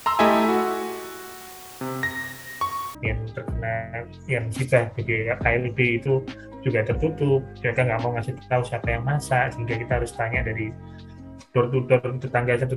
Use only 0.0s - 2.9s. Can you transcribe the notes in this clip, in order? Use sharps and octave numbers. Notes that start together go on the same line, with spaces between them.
A#5 C6 E6
A3 E4 G4 D#5 E5 G#5
F#4
C3
A#6
C#6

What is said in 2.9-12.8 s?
yang terkena yang kita jadi KLB itu juga tertutup. Mereka nggak mau ngasih tahu siapa yang masak sehingga kita harus tanya dari door to door tetangga satu